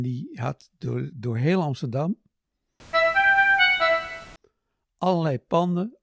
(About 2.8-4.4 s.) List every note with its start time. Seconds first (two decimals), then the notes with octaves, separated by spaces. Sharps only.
2.94 E5
3.15 G5
3.37 G5
3.59 F#5
3.80 E5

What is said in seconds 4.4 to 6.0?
allerlei panden